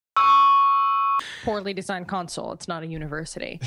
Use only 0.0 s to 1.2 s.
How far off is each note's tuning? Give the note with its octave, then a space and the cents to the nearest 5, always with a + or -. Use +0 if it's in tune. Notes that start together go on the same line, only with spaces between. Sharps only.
C#6 +0 E6 +0